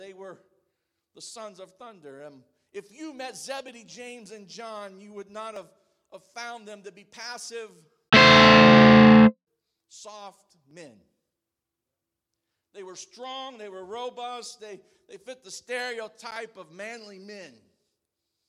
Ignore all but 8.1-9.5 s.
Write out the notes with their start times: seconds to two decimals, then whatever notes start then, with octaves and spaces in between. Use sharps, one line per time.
8.14 A3 C5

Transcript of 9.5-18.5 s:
soft men. They were strong, they were robust, they, they fit the stereotype of manly men.